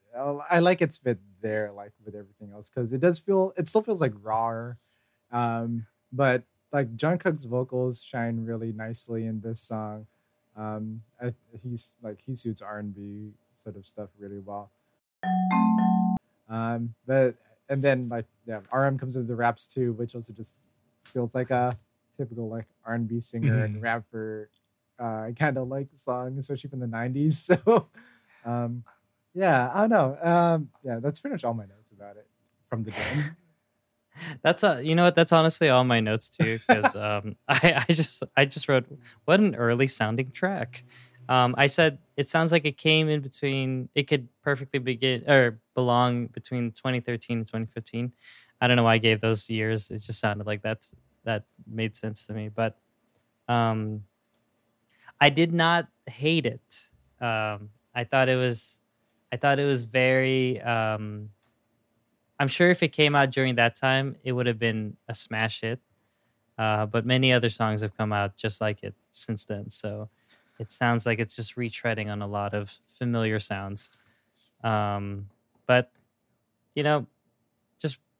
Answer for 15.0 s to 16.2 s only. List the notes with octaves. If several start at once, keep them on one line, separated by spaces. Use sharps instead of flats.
F#3
A3 C4
F#3